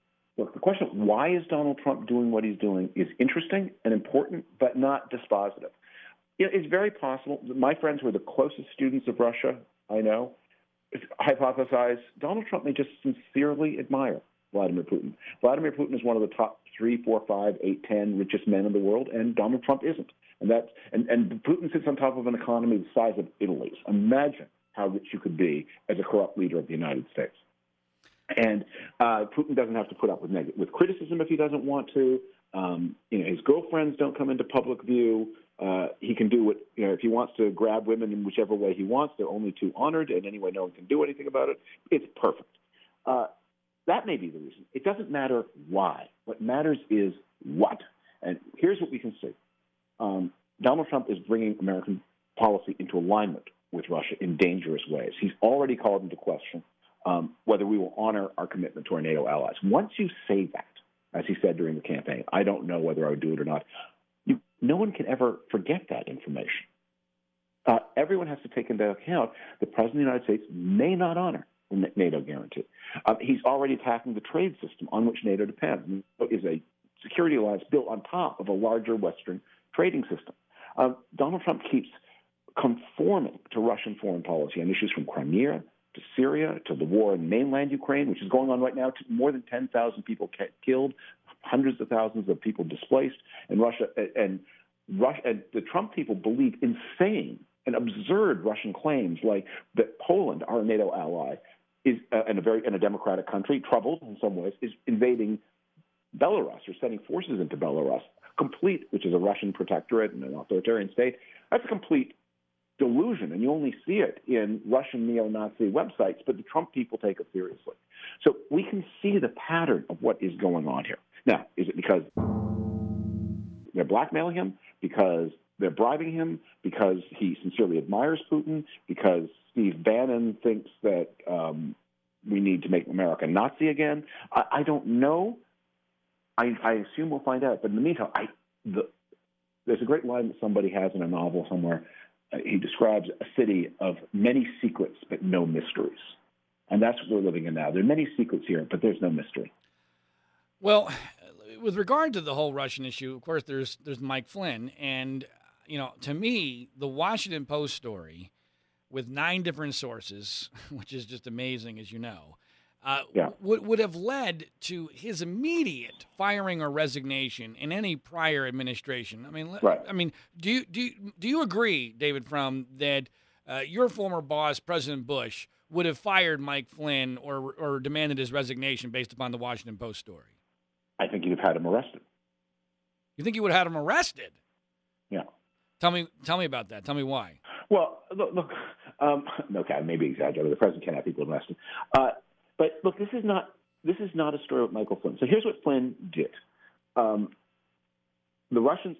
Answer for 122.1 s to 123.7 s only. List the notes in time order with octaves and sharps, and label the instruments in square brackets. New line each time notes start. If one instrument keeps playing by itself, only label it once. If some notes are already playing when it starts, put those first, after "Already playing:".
[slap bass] F2 A2 G#3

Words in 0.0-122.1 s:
look, the question of why is Donald Trump doing what he's doing is interesting and important, but not dispositive. it's very possible. That my friends who are the closest students of Russia I know hypothesize Donald Trump may just sincerely admire Vladimir Putin. Vladimir Putin is one of the top three, four, five, eight, ten richest men in the world, and Donald Trump isn't. And that's and, and Putin sits on top of an economy the size of Italy's. Imagine how rich you could be as a corrupt leader of the United States. And uh, Putin doesn't have to put up with neg- with criticism if he doesn't want to. Um, you know, his girlfriends don't come into public view. Uh, he can do what you know if he wants to grab women in whichever way he wants. They're only too honored, and anyway, no one can do anything about it. It's perfect. Uh, that may be the reason. It doesn't matter why. What matters is what. And here's what we can see um, Donald Trump is bringing American policy into alignment with Russia in dangerous ways. He's already called into question um, whether we will honor our commitment to our NATO allies. Once you say that, as he said during the campaign, I don't know whether I would do it or not, you, no one can ever forget that information. Uh, everyone has to take into account the President of the United States may not honor NATO guarantee. Uh, he's already attacking the trade system on which NATO depends. Is a security alliance built on top of a larger Western trading system. Uh, Donald Trump keeps conforming to Russian foreign policy on issues from Crimea to Syria to the war in mainland Ukraine, which is going on right now. More than 10,000 people killed, hundreds of thousands of people displaced, and Russia and Russia and the Trump people believe insane and absurd Russian claims like that Poland, our NATO ally, is uh, in a very in a democratic country, troubled in some ways, is invading Belarus or sending forces into Belarus, complete, which is a Russian protectorate and an authoritarian state. That's a complete delusion, and you only see it in Russian neo-Nazi websites. But the Trump people take it seriously, so we can see the pattern of what is going on here. Now, is it because